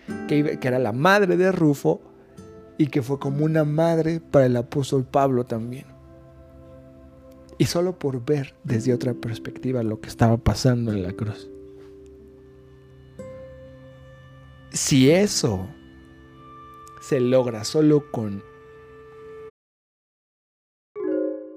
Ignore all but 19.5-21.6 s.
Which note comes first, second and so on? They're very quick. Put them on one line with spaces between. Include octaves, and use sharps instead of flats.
G#4 F#4 D#4 C#5 C5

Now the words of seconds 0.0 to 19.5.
que, que era la madre de Rufo y que fue como una madre para el apóstol Pablo también. Y solo por ver desde otra perspectiva lo que estaba pasando en la cruz. Si eso se logra solo con